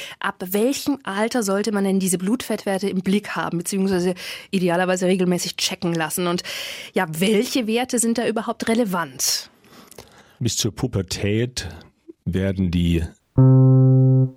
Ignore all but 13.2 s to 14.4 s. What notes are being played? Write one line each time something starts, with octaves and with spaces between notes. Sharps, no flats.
C3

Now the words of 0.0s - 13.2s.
Ab welchem Alter sollte man denn diese Blutfettwerte im Blick haben, beziehungsweise idealerweise regelmäßig checken lassen? Und ja, welche Werte sind da überhaupt relevant? Bis zur Pubertät werden die